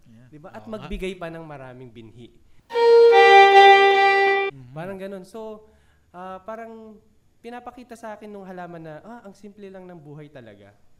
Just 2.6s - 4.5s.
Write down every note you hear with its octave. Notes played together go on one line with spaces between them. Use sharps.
A#4
G4
G4
G4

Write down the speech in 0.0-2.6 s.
Yeah. 'Di ba? At Oo magbigay pa ng maraming binhi.